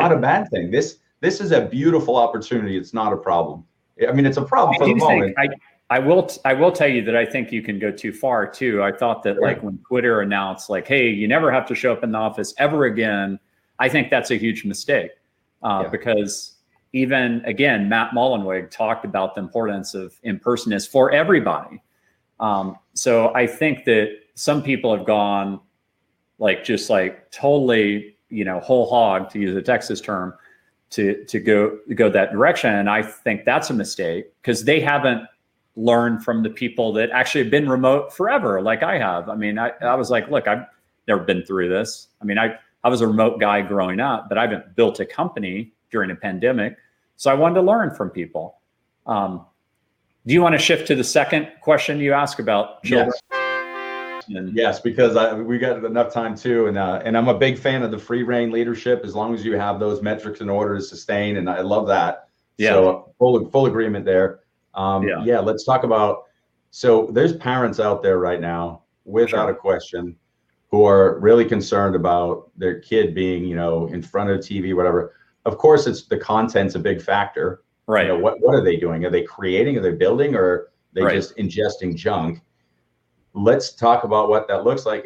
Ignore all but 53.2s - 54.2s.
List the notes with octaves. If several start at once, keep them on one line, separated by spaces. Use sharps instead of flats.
C4 F4 G4 C5
G4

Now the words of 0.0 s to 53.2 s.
not a bad thing this this is a beautiful opportunity it's not a problem i mean it's a problem I for the moment I, I will I will tell you that I think you can go too far too. I thought that like when Twitter announced like, hey, you never have to show up in the office ever again. I think that's a huge mistake uh, yeah. because even again, Matt Mullenweg talked about the importance of in personness for everybody. Um, so I think that some people have gone like just like totally, you know, whole hog to use a Texas term to to go go that direction. And I think that's a mistake because they haven't learned from the people that actually have been remote forever, like I have. I mean, I, I was like, look, I've never been through this. I mean, I I was a remote guy growing up, but I haven't built a company during a pandemic. So I wanted to learn from people. Um, do you want to shift to the second question you ask about children?